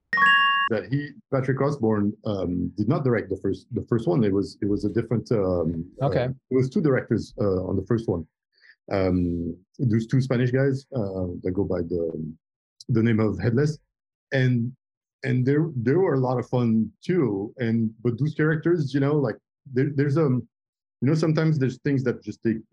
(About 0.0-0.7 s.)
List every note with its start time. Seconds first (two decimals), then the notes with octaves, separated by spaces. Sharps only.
0.13 A#6
0.17 C#6
0.22 G#6
0.26 F7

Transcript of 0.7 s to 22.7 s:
that he, Patrick Osborne, um, did not direct the first the first one. It was it was a different. Um, uh, okay. Uh, it was two directors uh, on the first one. Um, those two Spanish guys uh, that go by the the name of Headless, and and there there were a lot of fun too. And but those characters, you know, like there, there's a um, you know sometimes there's things that just take